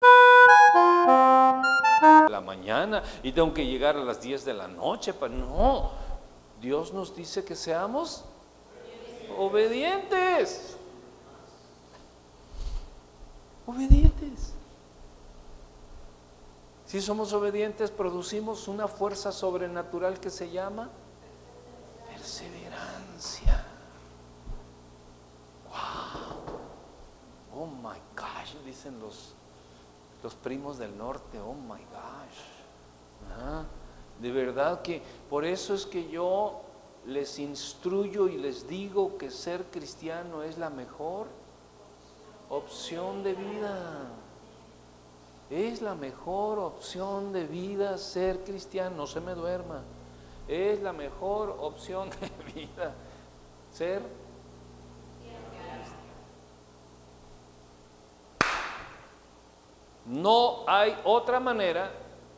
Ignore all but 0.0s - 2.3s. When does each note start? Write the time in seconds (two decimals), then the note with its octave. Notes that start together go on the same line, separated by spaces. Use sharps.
0.03 B4
0.48 G#5
0.75 F4
1.07 C4
1.63 F6
1.84 A5
2.02 D#4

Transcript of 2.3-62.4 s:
la mañana, y tengo que llegar a las 10 de la noche. Pero no, Dios nos dice que seamos obedientes. Obedientes. Si somos obedientes, producimos una fuerza sobrenatural que se llama perseverancia. Wow. Oh my gosh, dicen los, los primos del norte, oh my gosh. De verdad que por eso es que yo les instruyo y les digo que ser cristiano es la mejor opción de vida. Es la mejor opción de vida ser cristiano, no se me duerma es la mejor opción de vida. Ser No hay otra manera